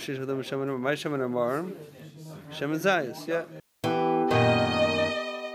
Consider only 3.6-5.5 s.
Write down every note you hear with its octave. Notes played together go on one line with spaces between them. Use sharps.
E3 B3 G4 A4
F#2 A#2 D#3 D#5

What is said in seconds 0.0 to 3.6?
Shish v'dam b'shemen amar. My amar. Shemen zayis. Yeah.